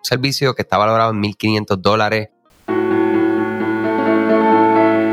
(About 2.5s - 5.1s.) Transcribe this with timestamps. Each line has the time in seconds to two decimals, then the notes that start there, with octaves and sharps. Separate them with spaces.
2.68 A2 F#4
2.91 A2
3.14 A2
3.37 A2
3.60 A2
3.84 A3
3.98 C#4
4.06 A3 E4
4.29 A3
4.41 A4
4.52 A2
4.75 A2 E5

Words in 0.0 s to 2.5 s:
servicio que está valorado en 1.500 dólares